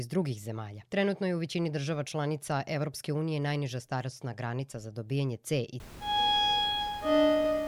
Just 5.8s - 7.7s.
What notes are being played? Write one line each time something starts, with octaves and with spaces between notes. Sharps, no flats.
G#5
D4 D#5